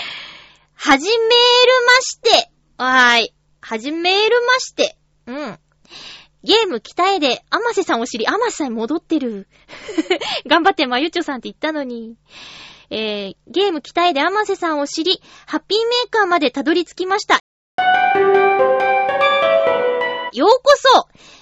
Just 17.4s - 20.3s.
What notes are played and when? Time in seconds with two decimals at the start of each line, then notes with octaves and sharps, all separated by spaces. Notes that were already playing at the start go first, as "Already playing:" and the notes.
17.78 F#5
17.94 G5
18.15 G4
18.34 G5
18.59 C5
18.80 G5
19.09 C#5
19.21 D6
19.42 E5
19.67 B4
20.01 B5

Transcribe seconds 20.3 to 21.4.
ようこそ